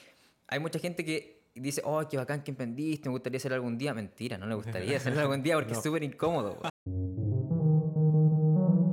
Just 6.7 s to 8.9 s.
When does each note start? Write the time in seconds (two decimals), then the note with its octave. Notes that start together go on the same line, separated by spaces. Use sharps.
6.86 F#2
7.17 A2
7.23 G#2
7.32 C3
7.50 E3
7.59 D#3
7.96 D#3
8.14 D#3
8.32 D#3
8.56 F#3
8.68 E3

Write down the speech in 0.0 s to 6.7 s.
Hay mucha gente que dice, oh, qué bacán que emprendiste, me gustaría hacerlo algún día. Mentira, no le gustaría hacerlo algún día porque es súper incómodo.